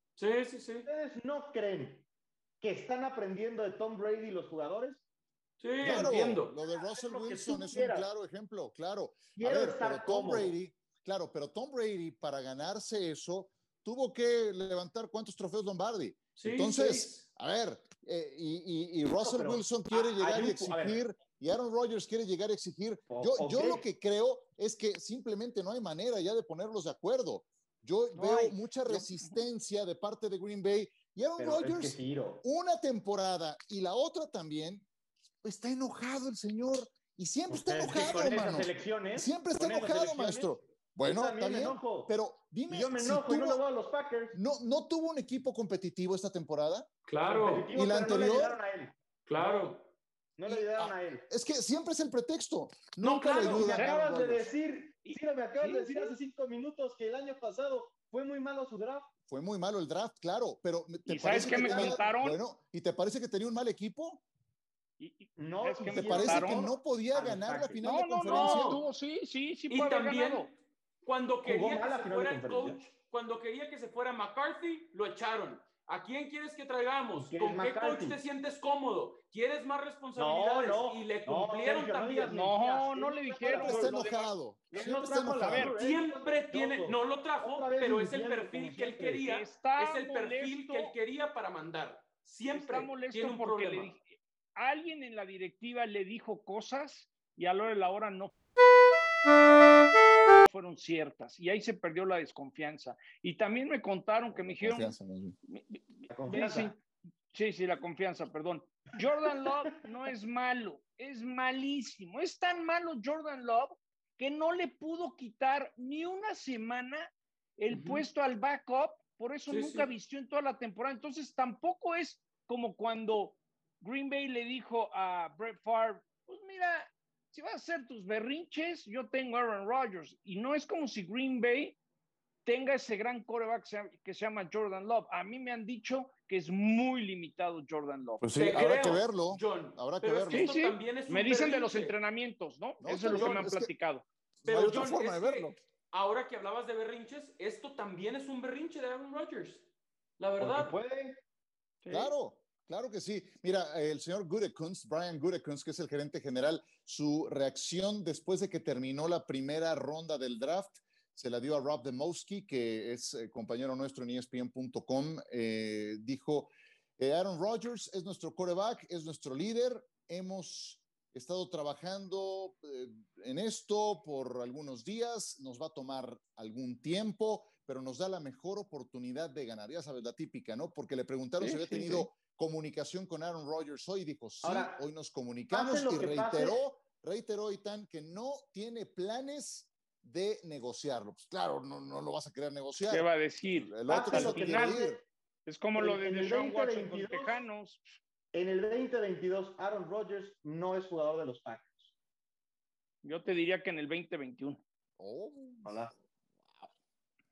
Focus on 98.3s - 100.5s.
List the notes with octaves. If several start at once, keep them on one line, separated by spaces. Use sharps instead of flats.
B4
E5
D4
E5
A4
G4